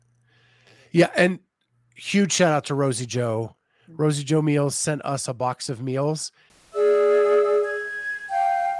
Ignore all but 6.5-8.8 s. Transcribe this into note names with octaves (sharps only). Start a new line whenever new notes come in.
G#4 D5 E5 E6
G#6
F5 G5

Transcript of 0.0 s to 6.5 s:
Yeah, and huge shout out to Rosie Joe. Rosie Joe Meals sent us a box of meals,